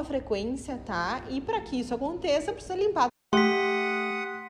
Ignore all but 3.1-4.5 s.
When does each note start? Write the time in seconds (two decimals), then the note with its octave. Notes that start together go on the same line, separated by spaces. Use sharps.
3.33 A3 G4 F#5 C6 D#6 B6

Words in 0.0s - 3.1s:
frequência, tá? E para que isso aconteça, precisa limpar